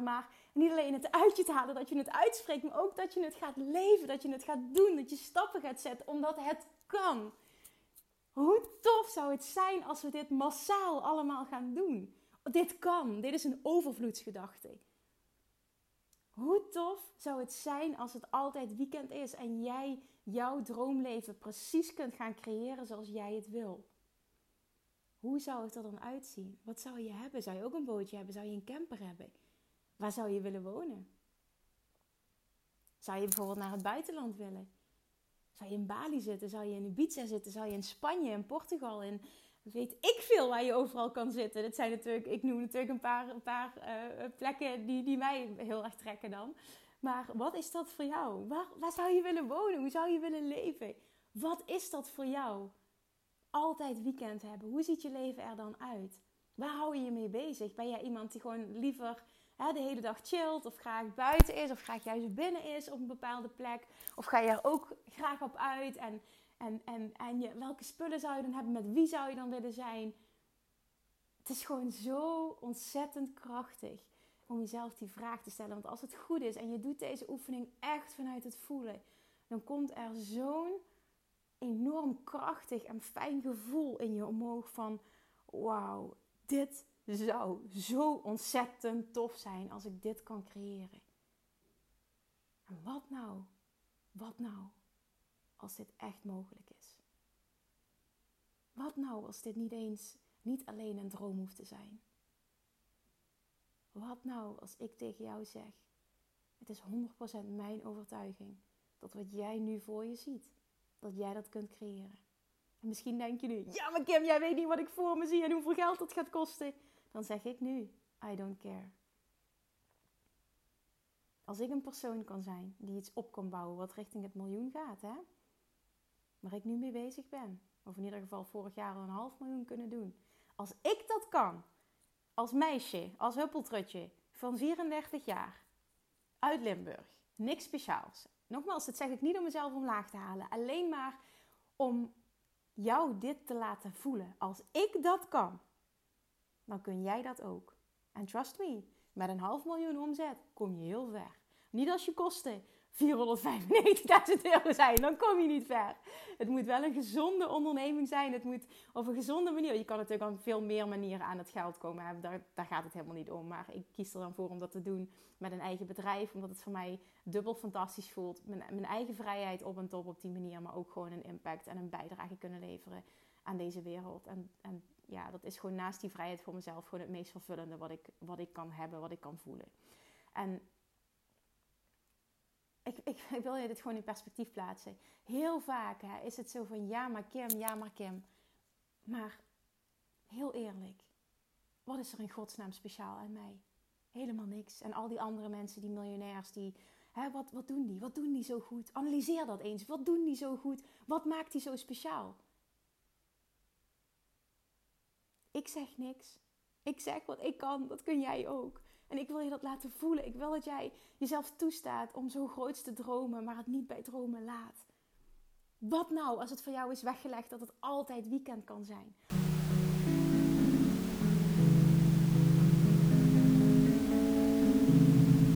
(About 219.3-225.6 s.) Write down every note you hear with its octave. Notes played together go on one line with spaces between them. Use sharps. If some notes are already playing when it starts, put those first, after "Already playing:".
D#3 F#3
D#3 F#3
C#4 E4
A3 C#4
G#3 C4
F#3 A3
E3 G#3
C#3 E3
C#3 E3
D#3 F#3
E3 G#3
G#3 C4
G#3 C4
G#3 C4
A3 C#4
A3 C#4
A3 C#4
G#3 C4
C#3 E3
C3 D#3